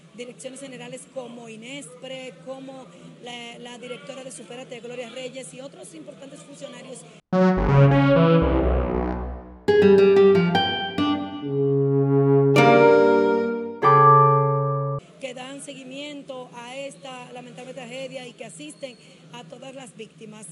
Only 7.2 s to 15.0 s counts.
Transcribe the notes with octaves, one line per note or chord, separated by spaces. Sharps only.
F#3
G1
C#3
C#4
E3
C2
B1
B1
G#4
G3
G3
G4
F3
G5
D4
C#3
G2 A#3 A#4 D5
C#3 G#4 A4 G5 B5 D6